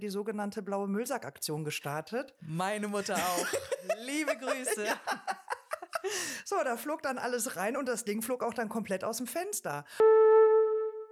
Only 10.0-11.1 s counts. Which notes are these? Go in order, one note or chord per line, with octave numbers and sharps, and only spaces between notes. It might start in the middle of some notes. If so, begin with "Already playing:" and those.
Already playing: A4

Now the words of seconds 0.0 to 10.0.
die sogenannte blaue Müllsackaktion gestartet. Meine Mutter auch. Liebe Grüße. Ja. So, da flog dann alles rein und das Ding flog auch dann komplett aus dem Fenster.